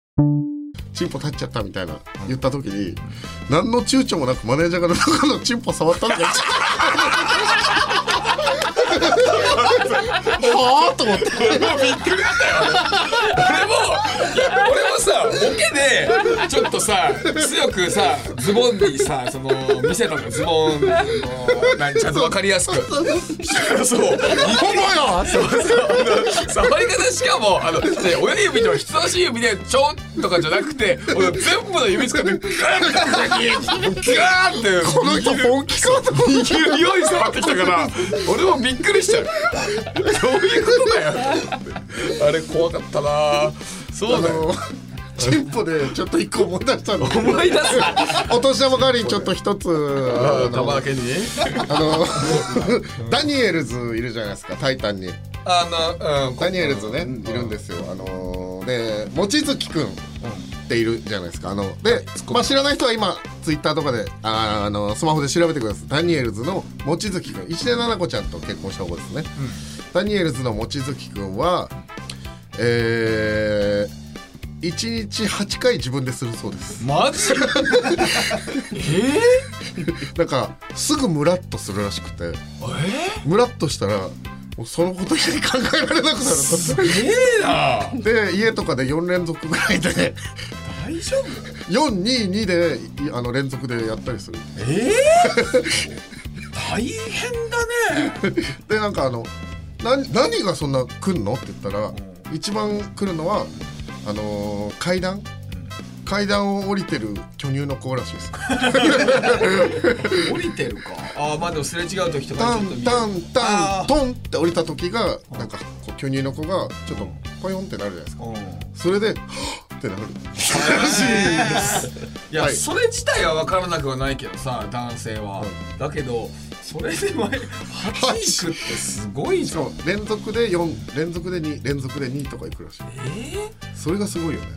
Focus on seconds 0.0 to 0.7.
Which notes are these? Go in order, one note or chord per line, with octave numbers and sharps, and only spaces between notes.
D3 D4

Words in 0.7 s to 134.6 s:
チンポ立っちゃったみたいな言った時に何の躊躇もなくマネージャーが布川のチンポ触ったんだよはあと思って。俺もびっくりだったよ俺も俺もさボケでちょっとさ強くさズボンにさその見せたのズボンの何ちゃんと分かりやすく。そうほんまやそうそう。触り方しかもあの、ね、親指と人差し指でちょんとかじゃなくて俺全部の指使ってガーッガーってこの人本気かと思って握るよう。に触ってきたから俺もびっくりしちゃう。どういうことだよ。あれ怖かったな。そうだよ。チンポでちょっと一個思い出したの。思い出すお年玉代わりにちょっと一つあの玉だけにあのダニエルズいるじゃないですかタイタンに。あの、うん、ダニエルズねいるんですよ。あので望月くんっているじゃないですか。あので、まあ、知らない人は今ツイッターとかであーあのスマホで調べてください。ダニエルズの望月くん。石出奈々子ちゃんと結婚した子ですね、ダニエルズの望月くんは えー、1日8回自分でするそうです。マジ？なんかすぐムラッとするらしくて。ムラッとしたらもうそのこと以外考えられなくなるすげえな。で家とかで4連続ぐらいで。大丈夫？422でいあの連続でやったりする。ええ大変だね。でなんかあのな何がそんな来んの？って言ったら、一番来るのはあのー階段、階段を降りてる巨乳の子らしいです。降りてるか？ああまあでもすれ違う時とかタンタンタあントンって降りた時がなんか巨乳の子がちょっとポヨンってなるじゃないですか。それではっってなる。らしいです。い。や、はいそれ自体は分からなくはないけどさ男性は、だけど それで前8行くってすごいじゃん。連続で4連続で2連続で2とかいくらしい。えそれがすごいよね。